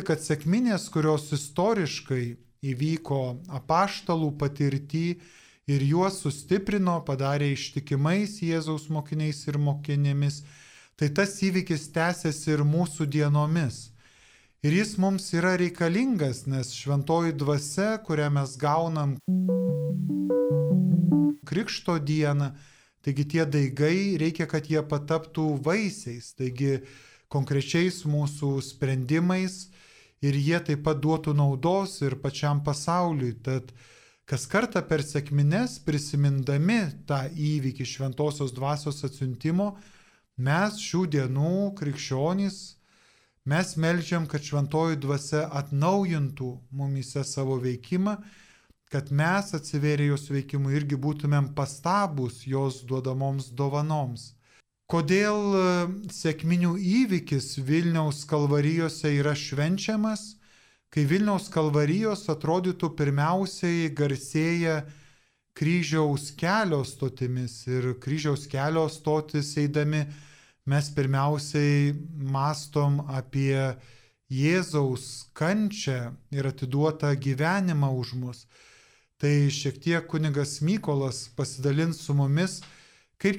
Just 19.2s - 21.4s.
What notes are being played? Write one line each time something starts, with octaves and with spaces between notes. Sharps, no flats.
F#3
B4
D3
F#3
D4
B4
D3
F#3
E3
D4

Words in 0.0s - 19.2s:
kad sėkminės, kurios istoriškai įvyko apaštalų patirtį, ir juos sustiprino, padarė ištikimais Jėzaus mokiniais ir mokinėmis, tai tas įvykis tęsiasi ir mūsų dienomis. Ir jis mums yra reikalingas, nes šventoji dvasia, kurią mes gaunam